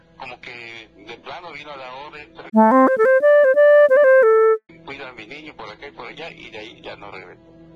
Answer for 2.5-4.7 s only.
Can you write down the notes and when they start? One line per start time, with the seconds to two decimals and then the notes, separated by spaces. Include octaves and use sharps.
2.54 A3
2.71 C4
2.88 C5
2.98 A4
3.05 C5
3.22 D5
3.44 C5
3.55 D5
3.90 C5
3.97 D5
4.04 C5
4.23 A4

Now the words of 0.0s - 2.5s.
Como que de plano vino a la orden,